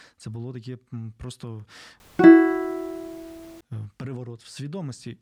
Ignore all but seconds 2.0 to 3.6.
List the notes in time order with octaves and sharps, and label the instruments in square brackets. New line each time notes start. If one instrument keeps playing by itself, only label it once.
[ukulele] E4 F#4